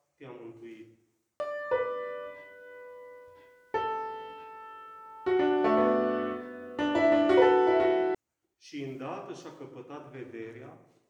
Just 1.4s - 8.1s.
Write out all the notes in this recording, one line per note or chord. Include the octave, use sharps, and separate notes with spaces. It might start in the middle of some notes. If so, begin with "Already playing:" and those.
Already playing: D5
B4
A4
F#4
D4
A3
B3
D4
E4
D4
F#4
B4
A4
E4
F#4